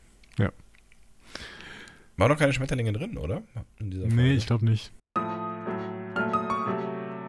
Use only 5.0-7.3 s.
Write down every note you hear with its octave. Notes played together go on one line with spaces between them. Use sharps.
A2 F3 A3 D#6
A2 F#3 A3
A#2 F#3 A3 F6
D#6
C#6
C3 F#3 A3